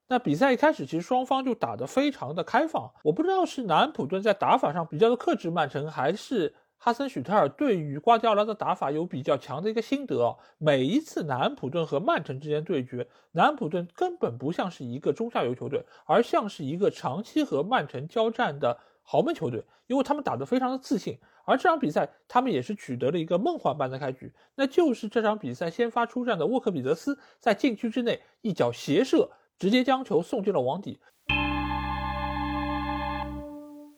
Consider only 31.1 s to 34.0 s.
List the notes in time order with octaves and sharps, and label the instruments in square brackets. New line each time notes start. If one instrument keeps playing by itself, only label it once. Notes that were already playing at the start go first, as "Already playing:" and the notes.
[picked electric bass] C2 [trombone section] D4 [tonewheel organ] G#5 A5 C6